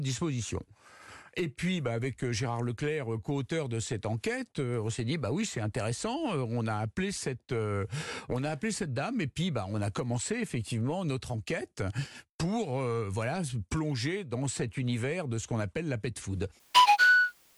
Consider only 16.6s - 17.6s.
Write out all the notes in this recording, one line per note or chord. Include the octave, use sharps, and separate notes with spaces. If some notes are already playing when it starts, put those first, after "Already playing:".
B5
G#5
F#6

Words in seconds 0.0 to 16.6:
disposition. Et puis, bah, avec euh, Gérard Leclerc, euh, co-auteur de cette enquête, on s'est dit, bah oui, c'est intéressant. On a appelé cette, on a appelé cette dame, et puis, bah, on a commencé effectivement notre enquête pour euh, voilà plonger dans cet univers de ce qu'on appelle la pet food.